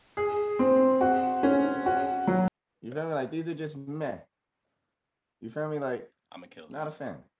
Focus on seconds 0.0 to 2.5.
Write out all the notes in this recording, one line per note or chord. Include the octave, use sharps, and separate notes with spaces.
G#4
C4
F#4
C#4
F#4
F#3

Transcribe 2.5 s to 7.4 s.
You feel me? Like these are just meh. You feel me? Like I'm gonna kill not a fan.